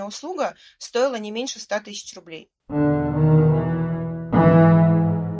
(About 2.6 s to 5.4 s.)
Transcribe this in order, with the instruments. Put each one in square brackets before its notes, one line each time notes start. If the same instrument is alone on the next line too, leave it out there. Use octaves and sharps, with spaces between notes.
[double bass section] E2 B2 D3
D#3
E3
G#2 E3